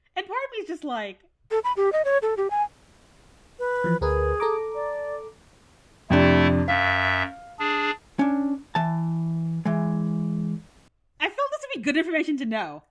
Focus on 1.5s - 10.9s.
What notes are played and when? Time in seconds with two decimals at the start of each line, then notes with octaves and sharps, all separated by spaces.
1.51 A4
1.64 B5
1.77 G4
1.92 D#5
2.05 C#5
2.22 A4
2.37 G4
2.50 G#5
3.59 B4
3.84 E3 F3
4.01 D2 G#4 A#4 B4
4.40 A4 A#5 D6
4.75 D5
6.10 F2 C3 A3 D4 E4
6.68 F#2 E5 F5
7.59 D4 G#4
8.19 C#4 D4
8.75 E3 A5
9.65 E3 G#3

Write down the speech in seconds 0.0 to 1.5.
And part of me is just like,